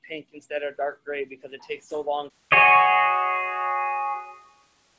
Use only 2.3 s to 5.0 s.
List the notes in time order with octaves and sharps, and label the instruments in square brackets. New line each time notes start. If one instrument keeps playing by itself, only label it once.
[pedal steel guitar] F#4 G#4 C#5 D#5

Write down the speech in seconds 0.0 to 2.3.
pink instead of dark gray because it takes so long